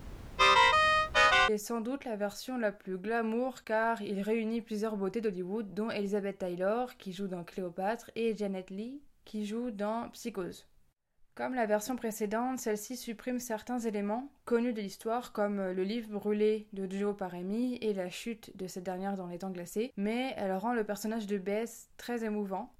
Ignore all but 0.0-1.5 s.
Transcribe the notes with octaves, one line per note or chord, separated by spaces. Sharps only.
G3 C5 D#6
A#4 C5 B5
D#5
B3 C#4 D#5
G4 C5 F#5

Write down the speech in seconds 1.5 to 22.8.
est sans doute la version la plus glamour car il réunit plusieurs beautés d'Hollywood, dont Elizabeth Taylor, qui joue dans Cléopâtre, et Janet Leigh, qui joue dans Psychose. Comme la version précédente, celle-ci supprime certains éléments connus de l'histoire, comme le livre brûlé de Joe par Amy et la chute de cette dernière dans les temps glacés, mais elle rend le personnage de Bess très émouvant.